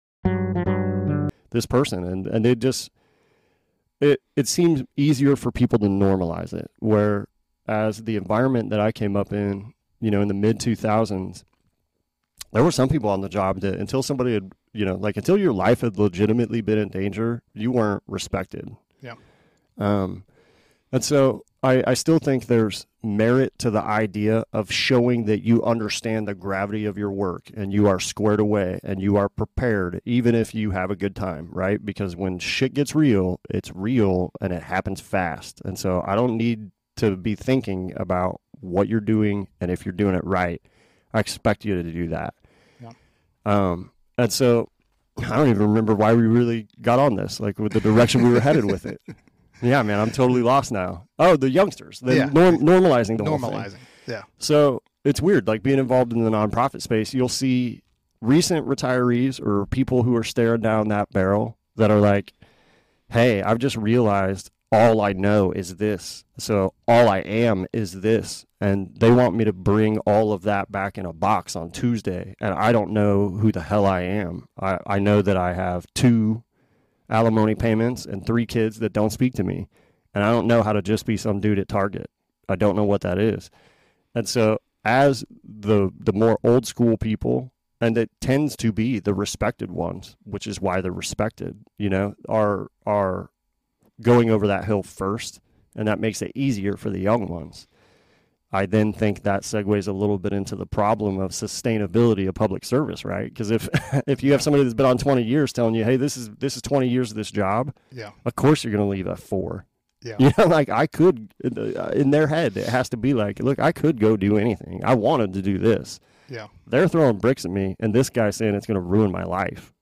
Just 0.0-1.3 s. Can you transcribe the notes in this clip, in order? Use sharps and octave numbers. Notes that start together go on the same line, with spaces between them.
G2 F#3
F3
G2 F#3
D3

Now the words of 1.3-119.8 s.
this person and, and it just, it, it seems easier for people to normalize it. Whereas the environment that I came up in, you know, in the mid 2000s, there were some people on the job that until somebody had, you know, like until your life had legitimately been in danger, you weren't respected. Yeah. Um, and so I, I still think there's merit to the idea of showing that you understand the gravity of your work and you are squared away and you are prepared, even if you have a good time, right? Because when shit gets real, it's real and it happens fast. And so I don't need to be thinking about what you're doing and if you're doing it right. I expect you to do that. Yeah. Um, and so I don't even remember why we really got on this, like with the direction we were headed with it. Yeah, man, I'm totally lost now. Oh, the youngsters, the Yeah. norm, normalizing the whole thing. Normalizing. Yeah. So it's weird, like being involved in the nonprofit space. You'll see recent retirees or people who are staring down that barrel that are like, "Hey, I've just realized all I know is this. So all I am is this." And they want me to bring all of that back in a box on Tuesday, and I don't know who the hell I am. I, I know that I have two alimony payments and three kids that don't speak to me. And I don't know how to just be some dude at Target. I don't know what that is. And so as the the more old school people and it tends to be the respected ones, which is why they're respected, you know, are are going over that hill first and that makes it easier for the young ones. I then think that segues a little bit into the problem of sustainability of public service, right? Because if if you have somebody that's been on 20 years telling you, "Hey, this is this is 20 years of this job," Yeah. of course you're going to leave at 4. Yeah. You know, like I could uh, in their head it has to be like, "Look, I could go do anything. I wanted to do this." Yeah. They're throwing bricks at me and this guy's saying it's going to ruin my life.